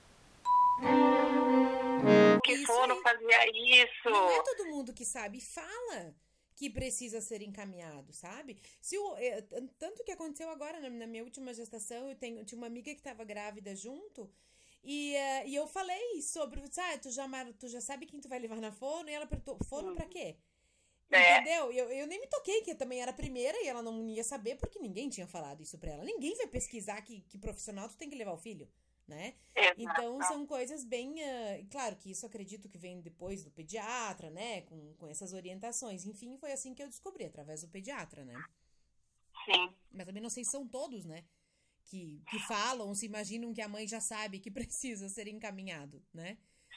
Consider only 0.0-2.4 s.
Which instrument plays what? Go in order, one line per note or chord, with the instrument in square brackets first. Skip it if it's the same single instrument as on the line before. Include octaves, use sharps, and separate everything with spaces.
[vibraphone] B5
[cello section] C4 D4 [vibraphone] B4 A#5 D6
[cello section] C4
[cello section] C#3 G3 A#3 [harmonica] G#3 D#4